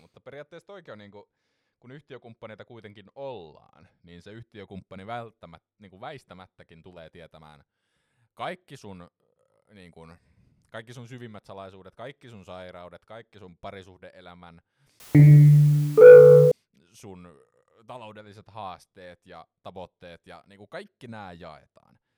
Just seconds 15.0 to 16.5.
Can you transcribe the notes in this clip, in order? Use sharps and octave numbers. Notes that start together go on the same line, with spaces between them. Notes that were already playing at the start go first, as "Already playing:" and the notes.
D3
A4 B4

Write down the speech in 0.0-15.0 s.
Mutta periaatteessa toikin on niinku, kun yhtiökumppaneita kuitenkin ollaan, niin se yhtiökumppani välttämättä, niinku väistämättäkin tulee tietämään kaikki sun, äh, niin kun, kaikki sun syvimmät salaisuudet, kaikki sun sairaudet, kaikki sun parisuhdeelämän,